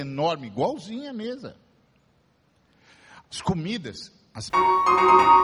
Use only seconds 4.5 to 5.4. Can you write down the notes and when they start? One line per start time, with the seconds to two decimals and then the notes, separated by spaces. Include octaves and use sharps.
4.53 A#5 C#6
4.86 C6 D#6
4.98 A#5 C#6
5.08 C6 D#6
5.19 A#5 C#6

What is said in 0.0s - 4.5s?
enorme, igualzinha a mesa. As comidas, as